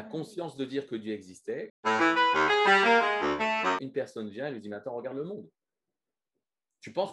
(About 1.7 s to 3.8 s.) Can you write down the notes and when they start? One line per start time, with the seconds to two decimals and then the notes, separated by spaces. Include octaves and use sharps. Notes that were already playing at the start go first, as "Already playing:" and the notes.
1.84 A2
1.99 E3
2.16 B4
2.33 D#2
2.48 G#4
2.65 G3
2.83 A#3
3.00 G#3
3.21 D2
3.39 A3
3.63 F#2